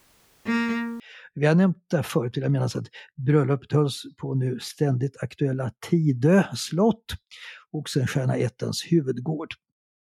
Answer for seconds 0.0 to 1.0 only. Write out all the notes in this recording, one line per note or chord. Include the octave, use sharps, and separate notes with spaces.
A#3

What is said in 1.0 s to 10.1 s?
Vi har nämnt det förut, vill jag minnas, att bröllopet hölls på nu ständigt aktuella Tidö slott, Oxenstierna ettans huvudgård.